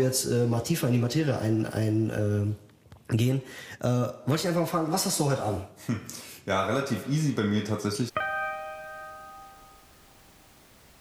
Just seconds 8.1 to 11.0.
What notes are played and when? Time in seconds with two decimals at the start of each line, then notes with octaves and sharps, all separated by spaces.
8.17 D#5 G5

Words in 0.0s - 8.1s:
wir jetzt äh, mal tiefer in die Materie ein, ein, äh, gehen, äh, wollte ich einfach mal fragen, was hast du heute an? Ja, relativ easy bei mir tatsächlich.